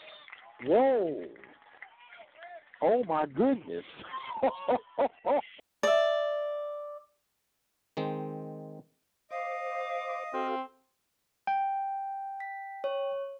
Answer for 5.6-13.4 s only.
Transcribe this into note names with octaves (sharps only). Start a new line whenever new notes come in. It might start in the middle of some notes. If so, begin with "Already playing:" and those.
D5 E5
D#3 G#3 C4
C5 D#5 F5 D6
C4 F#4 A4 F5
G5
B6
C#5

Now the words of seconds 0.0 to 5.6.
Whoa. Oh my goodness.